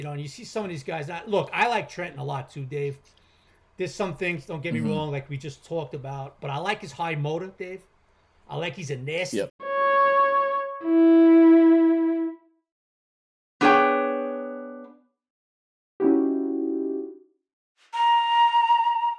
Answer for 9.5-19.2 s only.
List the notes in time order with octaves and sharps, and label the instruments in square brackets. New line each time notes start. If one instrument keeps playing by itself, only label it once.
[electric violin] C#5
E4
[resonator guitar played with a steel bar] B3 D4 G#4 C5 C#5 G5
[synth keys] C#4 D#4 E4 F#4 G4
[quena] A#5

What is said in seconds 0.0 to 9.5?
You know, and you see some of these guys. Not, look, I like Trenton a lot too, Dave. There's some things, don't get me mm-hmm. wrong, like we just talked about, but I like his high motor, Dave. I like he's a nasty yep.